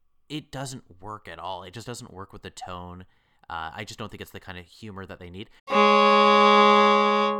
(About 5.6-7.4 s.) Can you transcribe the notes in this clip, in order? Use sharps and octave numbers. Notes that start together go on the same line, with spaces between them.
G#3 C#5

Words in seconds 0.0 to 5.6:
it doesn't work at all. It just doesn't work with the tone. Uh, I just don't think it's the kind of humor that they need.